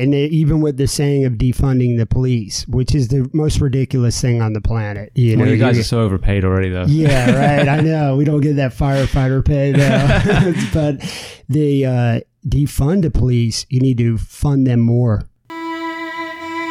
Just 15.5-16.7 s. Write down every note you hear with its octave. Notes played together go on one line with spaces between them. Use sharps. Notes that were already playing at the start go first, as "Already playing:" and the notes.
Already playing: E4
E4